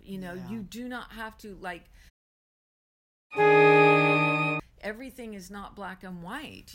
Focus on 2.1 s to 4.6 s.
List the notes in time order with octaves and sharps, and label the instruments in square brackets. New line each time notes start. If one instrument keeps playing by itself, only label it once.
[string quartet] D#3 D4 D#6 [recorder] G#4